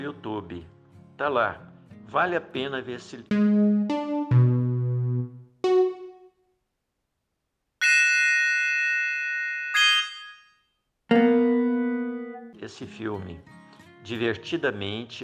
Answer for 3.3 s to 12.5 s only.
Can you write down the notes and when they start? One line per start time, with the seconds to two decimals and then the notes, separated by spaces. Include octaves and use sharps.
3.31 G#3
3.90 D4
4.31 B2
5.64 F#4
7.81 F#6 A#6 C7 D#7 E7
9.74 D#6 G#6 C7 D#7 G7
11.11 A#3 B3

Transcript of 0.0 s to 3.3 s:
YouTube. Tá lá. Vale a pena ver esse,